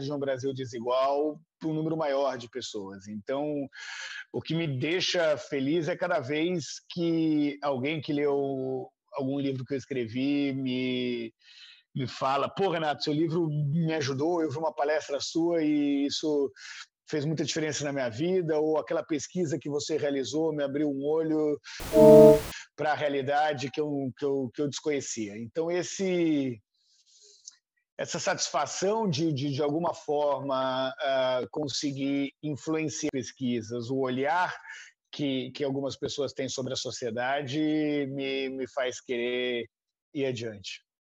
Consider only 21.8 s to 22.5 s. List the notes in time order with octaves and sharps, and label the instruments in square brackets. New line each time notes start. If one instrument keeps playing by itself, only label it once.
[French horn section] D3 A3 D#4 A4 D#5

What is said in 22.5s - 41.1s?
para a realidade que eu, que, eu, que eu desconhecia. Então, esse essa satisfação de, de, de alguma forma, uh, conseguir influenciar pesquisas, o olhar que, que algumas pessoas têm sobre a sociedade me, me faz querer ir adiante.